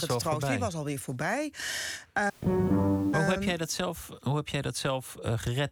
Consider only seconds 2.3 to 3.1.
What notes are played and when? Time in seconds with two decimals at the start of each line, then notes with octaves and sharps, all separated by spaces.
2.42 D#1 G#1 F#3
2.67 G2 D4